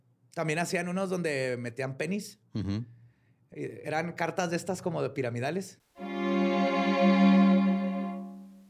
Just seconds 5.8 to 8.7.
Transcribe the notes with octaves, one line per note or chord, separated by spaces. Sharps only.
G3 C#4 F4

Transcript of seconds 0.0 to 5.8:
También hacían unos donde metían pennies. Eh, Eran cartas de estas como de piramidales.